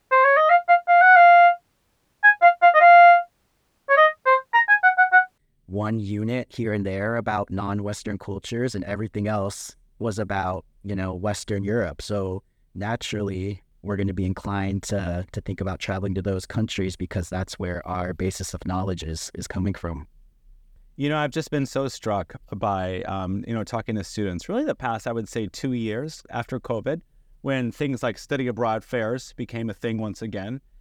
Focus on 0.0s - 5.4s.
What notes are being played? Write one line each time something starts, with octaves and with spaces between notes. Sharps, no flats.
C5
C#5
D#5
F5
F5
F5
F#5
F5
G#5
F5
F5
D#5
F5
C#5
D#5
C5
A#5
G#5
F#5
F#5
F#5